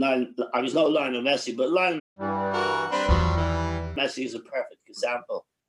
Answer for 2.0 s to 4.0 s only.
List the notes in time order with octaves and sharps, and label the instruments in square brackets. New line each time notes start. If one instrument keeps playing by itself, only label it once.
[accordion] G2 E3 G3
[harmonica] F#4 A#4
[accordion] G3 [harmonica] C4 D4 B4
[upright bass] E2 D#3 [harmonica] F3 F#3
[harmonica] E3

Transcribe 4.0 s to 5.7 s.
Messi is a perfect example